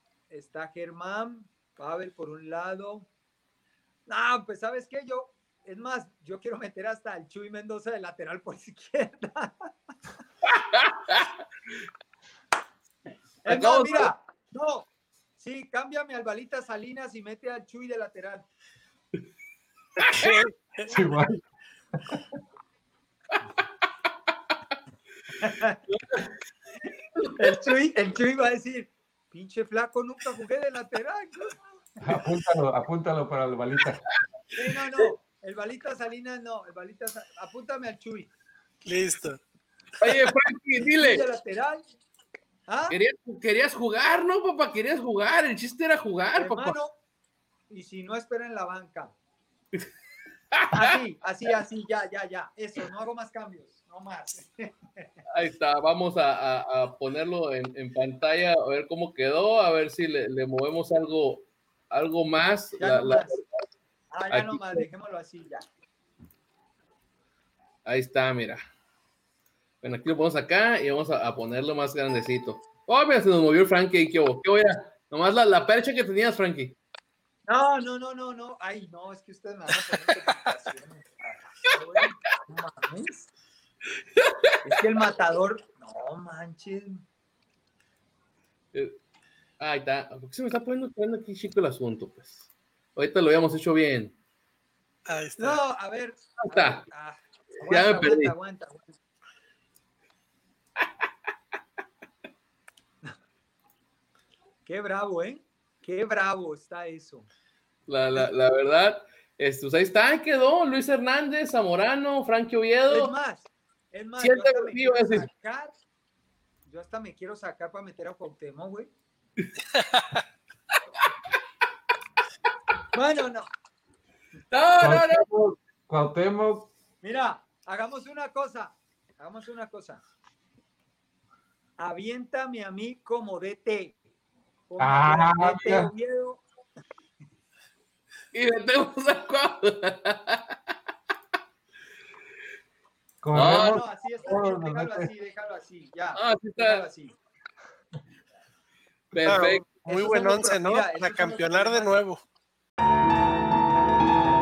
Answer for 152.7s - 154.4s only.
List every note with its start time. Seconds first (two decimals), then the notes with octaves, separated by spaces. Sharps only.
152.78 D2 A#5
153.03 E3
153.10 A5
153.15 A#5
153.28 D2
153.51 E3 A5
153.70 A#5
153.76 D2
153.89 A#5
154.00 E3 G#5
154.07 A5
154.25 C3 A#5